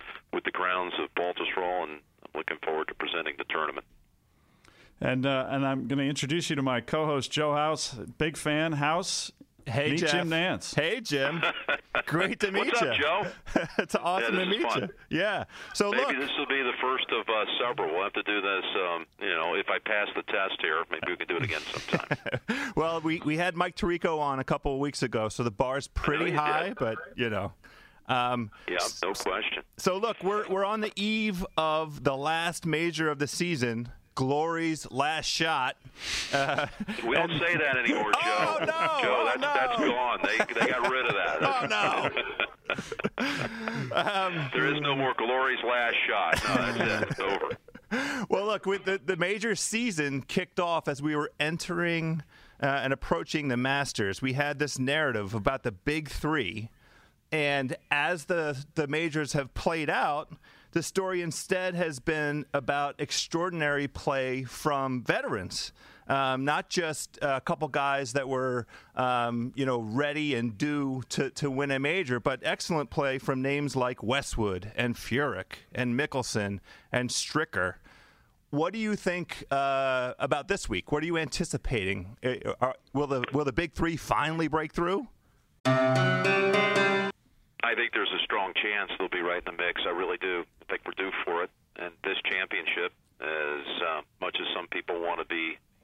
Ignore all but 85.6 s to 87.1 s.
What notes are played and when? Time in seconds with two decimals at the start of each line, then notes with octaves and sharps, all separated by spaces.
85.65 C3
85.95 F#3
86.24 G3
86.53 G#3
86.76 G3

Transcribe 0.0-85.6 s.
with the grounds of Baltusrol, and I'm looking forward to presenting the tournament. And uh, and I'm going to introduce you to my co-host Joe House, big fan. House, Hey, meet Geoff. Jim Nantz. Hey, Jim. Great to meet What's you. up, Joe? it's awesome yeah, to meet fun. you. Yeah. So maybe look, this will be the first of uh, several. We'll have to do this. Um, you know, if I pass the test here, maybe we can do it again sometime. well, we we had Mike Tirico on a couple of weeks ago, so the bar's pretty high, did. but you know. Um, yeah, no question. So look, we're we're on the eve of the last major of the season Glory's last shot. Uh, we don't say that anymore, Joe. Oh, no. Joe, that's, oh, no. that's gone. They, they got rid of that. Oh, no. um, there is no more Glory's last shot. No, that's it. It's over. Well, look, with the, the major season kicked off as we were entering uh, and approaching the Masters, we had this narrative about the big three. And as the, the majors have played out, the story instead has been about extraordinary play from veterans, um, not just a couple guys that were, um, you know, ready and due to, to win a major, but excellent play from names like Westwood and Furyk and Mickelson and Stricker. What do you think uh, about this week? What are you anticipating? Uh, are, will the will the big three finally break through?